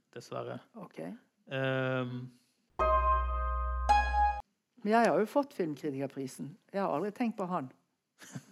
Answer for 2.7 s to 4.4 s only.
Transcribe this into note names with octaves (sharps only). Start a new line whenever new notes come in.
B1 C5 D#5 C6
G#5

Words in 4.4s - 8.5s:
men jeg har jo fått Filmkritikerprisen. Jeg har aldri tenkt på han.